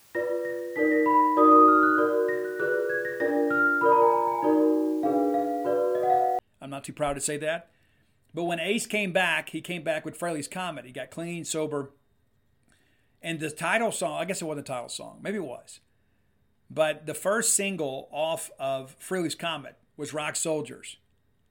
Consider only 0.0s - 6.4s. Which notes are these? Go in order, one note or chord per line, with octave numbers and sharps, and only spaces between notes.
F4 B4 D5 A#6
A#6
D#4 A#4 D5 B6
A#6
B5
D#4 F#4 A#4 D5 D#6
D#6
F6
F#6
F#4 A#4 D5
A#6
F#6
F4 G#4 B4 D5 F#6
G#6
A#6
D4 F4 A#4 D5 A#6
F6
F4 A#4 D5 B5
A#5
G#5
A#5
G#5
D#4 F#4 A#4 D5
D4 G#4 B4 F5
F5
F#4 B4 D5
D#5
F#5
F5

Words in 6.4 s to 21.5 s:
I'm not too proud to say that. But when Ace came back, he came back with Frehley's Comet. He got clean, sober. And the title song, I guess it wasn't the title song, maybe it was. But the first single off of Frehley's Comet was Rock Soldiers.